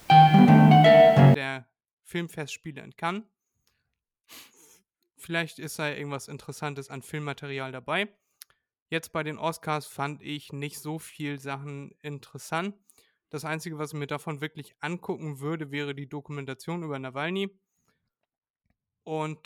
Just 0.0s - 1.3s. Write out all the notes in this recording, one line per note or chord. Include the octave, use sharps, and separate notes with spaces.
D#3 G5
G3 B3
D3 D#3 A3
F#5
A#4 E5
C#3 F#3 A#3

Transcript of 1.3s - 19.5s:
der Filmfestspiele in Cannes. Vielleicht ist da irgendwas Interessantes an Filmmaterial dabei. Jetzt bei den Oscars fand ich nicht so viel Sachen interessant. Das Einzige, was ich mir davon wirklich angucken würde, wäre die Dokumentation über Nawalny. Und